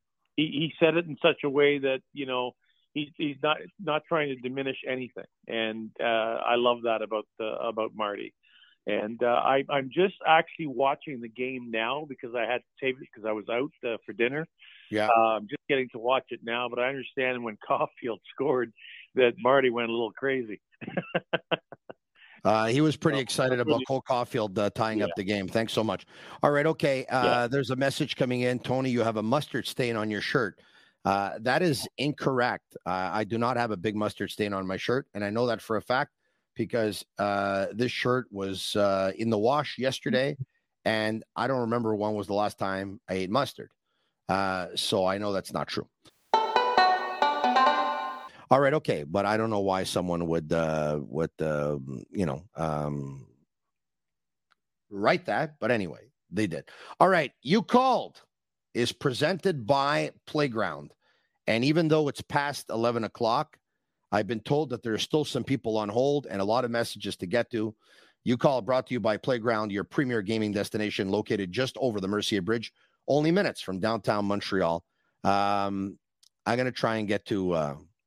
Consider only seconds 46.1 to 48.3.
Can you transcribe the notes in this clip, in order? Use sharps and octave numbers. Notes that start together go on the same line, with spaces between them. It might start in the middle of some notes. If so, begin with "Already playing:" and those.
A4
B4
F#4
D4
B3
C4
D4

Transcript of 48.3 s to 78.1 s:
All right, okay, but I don't know why someone would would uh, you know um, write that, but anyway, they did. All right, you called is presented by Playground, and even though it's past eleven o'clock, I've been told that there are still some people on hold and a lot of messages to get to. You call brought to you by Playground, your premier gaming destination located just over the Mercier Bridge, only minutes from downtown Montreal. Um, I'm going to try and get to uh,